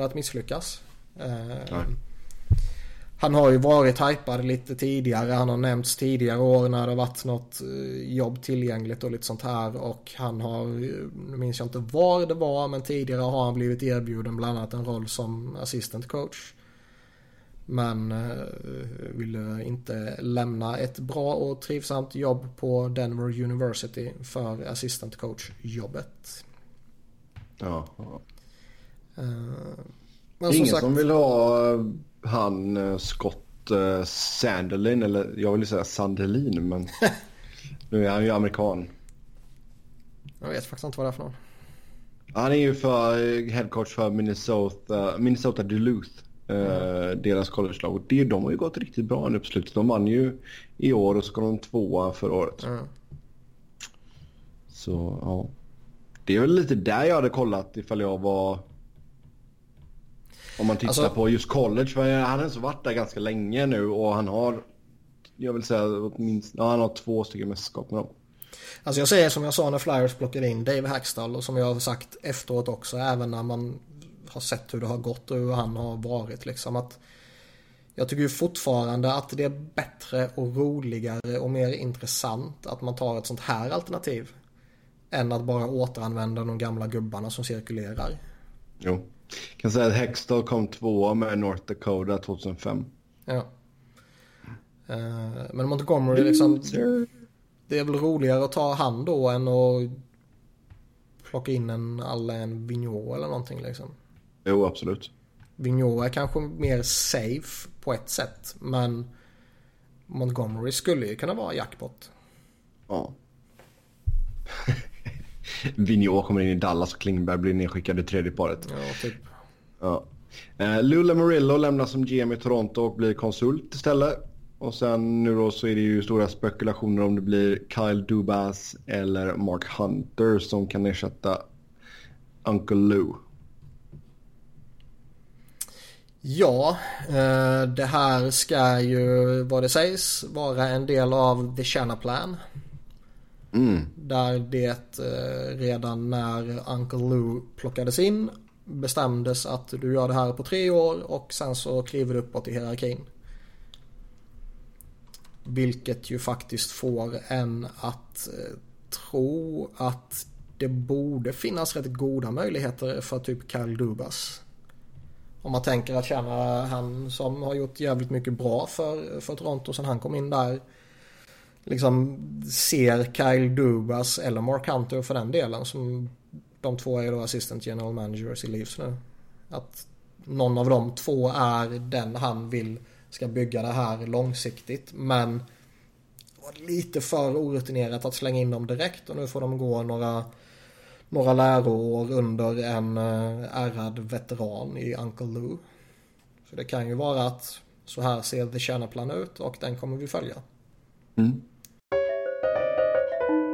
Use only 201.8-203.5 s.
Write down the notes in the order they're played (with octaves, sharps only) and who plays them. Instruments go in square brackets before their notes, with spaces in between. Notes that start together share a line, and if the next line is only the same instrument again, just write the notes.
[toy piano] G4 [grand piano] C#5
[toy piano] E5
C5
[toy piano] C5 [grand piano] D#5
[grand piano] D5
[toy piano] C5 [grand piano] D#5
[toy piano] C5 [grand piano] D#5
[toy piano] C5 [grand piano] C#5
[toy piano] E5
[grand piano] B4
[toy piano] D#4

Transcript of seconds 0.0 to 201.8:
att misslyckas. Eh, han har ju varit hypad lite tidigare. Han har nämnts tidigare år när det har varit något eh, jobb tillgängligt och lite sånt här. Och han har, nu minns jag inte var det var, men tidigare har han blivit erbjuden bland annat en roll som assistant coach. Men eh, ville inte lämna ett bra och trivsamt jobb på Denver University för assistant coach jobbet. Ja. ja. Uh, Ingen som, som vill ha han uh, Scott uh, Sandelin eller jag vill säga Sandelin men nu är han ju amerikan. Jag vet faktiskt inte vad det är för någon. Han är ju för headcoach för Minnesota, Minnesota Duluth. Mm. deras collegelag. Och det, de har ju gått riktigt bra nu på slutet. De vann ju i år och så kom de tvåa förra året. Mm. Så ja. Det är väl lite där jag hade kollat ifall jag var... Om man tittar alltså, på just college. För han har så varit där ganska länge nu och han har... Jag vill säga åtminstone... Ja, han har två stycken mästerskap med dem. Alltså jag säger som jag sa när Flyers plockade in Dave Hackstall och som jag har sagt efteråt också. Även när man har sett hur det har gått och hur han har varit liksom. Att jag tycker ju fortfarande att det är bättre och roligare och mer intressant att man tar ett sånt här alternativ. Än att bara återanvända de gamla gubbarna som cirkulerar. Jo. Jag kan säga att Hextall kom tvåa med North Dakota 2005. Ja. Uh, men Montgomery liksom... Det är väl roligare att ta han då än att plocka in en Alain Vigneault eller någonting liksom. Jo, absolut. Vigneault är kanske mer safe på ett sätt. Men Montgomery skulle ju kunna vara jackpot. Ja. Vigneault kommer in i Dallas och Klingberg blir nedskickad i tredje paret. Ja, typ. Ja. Uh, Lula Murillo lämnar som GM i Toronto och blir konsult istället. Och sen nu då så är det ju stora spekulationer om det blir Kyle Dubas eller Mark Hunter som kan ersätta Uncle Lou. Ja, eh, det här ska ju vad det sägs vara en del av The Shanna Plan. Mm. Där det eh, redan när Uncle Lou plockades in bestämdes att du gör det här på tre år och sen så kliver du uppåt i hierarkin. Vilket ju faktiskt får en att eh, tro att det borde finnas rätt goda möjligheter för typ Kyle Dubas. Om man tänker att tjäna han som har gjort jävligt mycket bra för, för Toronto sen han kom in där. Liksom ser Kyle Dubas eller Mark Hunter för den delen som de två är då assistant general managers i Leafs nu. Att någon av de två är den han vill ska bygga det här långsiktigt. Men det var lite för orutinerat att slänga in dem direkt och nu får de gå några några läroår under en eh, ärrad veteran i Uncle Lou. Så det kan ju vara att så här ser The Channel ut och den kommer vi följa. Mm.